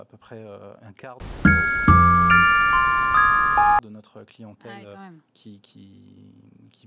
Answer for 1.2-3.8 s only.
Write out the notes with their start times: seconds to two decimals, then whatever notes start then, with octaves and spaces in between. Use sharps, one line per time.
1.45 E2 F6 G#6 C#7
1.88 F2 D6
2.30 F6 A6 D7 F7
2.73 C6
3.14 D#6 G#6
3.57 G#5